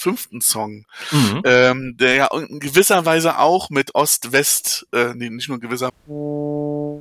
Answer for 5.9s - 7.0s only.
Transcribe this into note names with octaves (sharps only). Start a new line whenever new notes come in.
D3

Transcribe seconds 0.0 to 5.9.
fünften Song, mhm. ähm, der ja in gewisser Weise auch mit Ost-West, äh, nee, nicht nur in gewisser